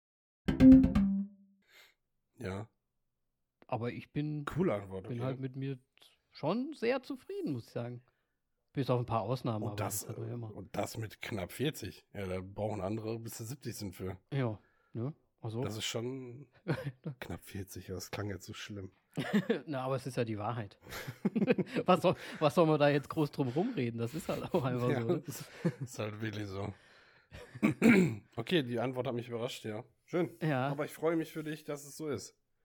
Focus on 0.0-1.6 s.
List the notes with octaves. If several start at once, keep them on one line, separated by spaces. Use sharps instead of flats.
E4
C4
F3
F3
G3